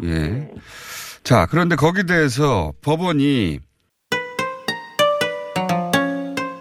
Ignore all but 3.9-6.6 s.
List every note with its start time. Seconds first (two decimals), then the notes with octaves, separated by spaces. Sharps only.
4.12 B4
4.39 C5
4.68 A#5
4.99 D5
5.21 B4
5.56 F#3
5.69 F3
5.93 C#4
6.37 C5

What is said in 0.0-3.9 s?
예. 네. 자 그런데 거기에 대해서 법원이